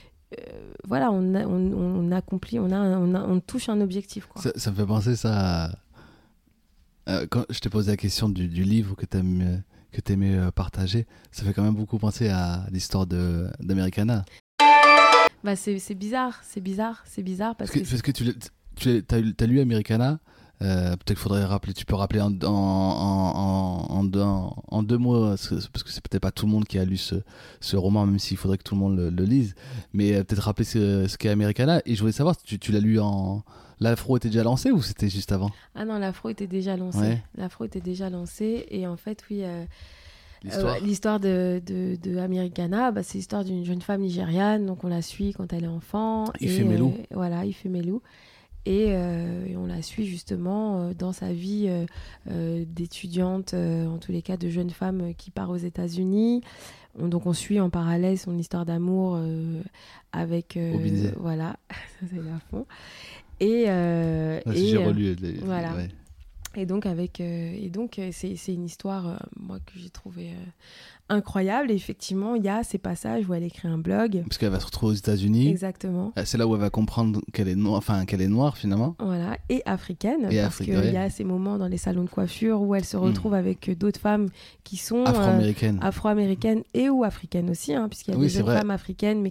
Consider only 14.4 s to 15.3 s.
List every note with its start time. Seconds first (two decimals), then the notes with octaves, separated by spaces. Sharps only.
14.60 D4
14.83 D6
14.97 E5
15.12 B4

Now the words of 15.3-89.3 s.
Bah, c'est bizarre, c'est bizarre, c'est bizarre parce, Parce que, que, parce que tu, tu t'as lu Americana, euh, peut-être qu'il faudrait rappeler, tu peux rappeler en, en, en, en, en deux, mots, ce- parce que c'est peut-être pas tout le monde qui a lu ce, ce roman, même s'il faudrait que tout le monde le, le lise, mais euh, peut-être rappeler ce, ce qu'est Americana. Et je voulais savoir, tu, tu l'as lu en. L'afro était déjà lancé ou c'était juste avant? Ah non, l'afro était déjà lancé, Ouais. l'afro était déjà lancé et en fait oui. euh, L'histoire Euh, de, de, de Americana, bah, c'est l'histoire d'une jeune femme nigériane, donc on la suit quand elle est enfant. et, Ifemelou. euh, voilà, Ifemelou. Et, euh, et on la suit justement euh, dans sa vie euh, d'étudiante, en tous les cas de jeune femme qui part aux États-Unis. On- donc on suit en parallèle son histoire d'amour avec... voilà, ça c'est la fond. Et, Ah, et, j'ai relu. les- voilà. ouais. et donc, avec, et donc c'est, c'est une histoire, moi, que j'ai trouvé incroyable. Et effectivement, il y a ces passages où elle écrit un blog. Parce qu'elle va se retrouver aux États-Unis. Exactement. Euh, C'est là où elle va comprendre qu'elle est noire, enfin qu'elle est noire finalement. Voilà, et africaine, Et parce qu'il y a ces moments dans les salons de coiffure où elle se retrouve avec euh, d'autres femmes qui sont euh, Afro-américaine. afro-américaines et ou africaines aussi, hein, puisqu'il y a Oui, des jeunes femmes africaines, mais